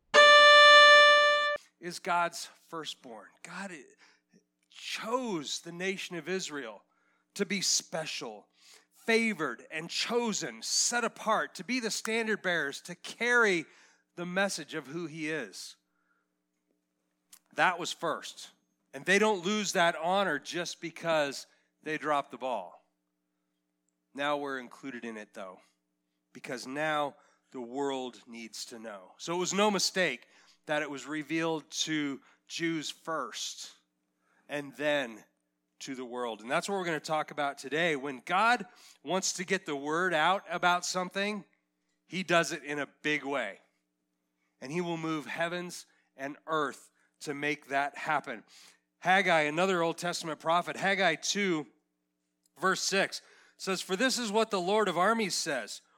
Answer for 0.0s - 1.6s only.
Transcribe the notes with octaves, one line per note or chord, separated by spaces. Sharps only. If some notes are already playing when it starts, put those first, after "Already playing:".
D5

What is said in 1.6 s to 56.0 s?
is God's firstborn. God chose the nation of Israel to be special, favored, and chosen, set apart, to be the standard bearers, to carry the message of who He is. That was first. And they don't lose that honor just because they dropped the ball. Now we're included in it, though, because now the world needs to know. So it was no mistake that it was revealed to Jews first and then to the world. And that's what we're going to talk about today. When God wants to get the word out about something, he does it in a big way. And he will move heavens and earth to make that happen. Haggai, another Old Testament prophet, Haggai 2, verse 6 says, For this is what the Lord of armies says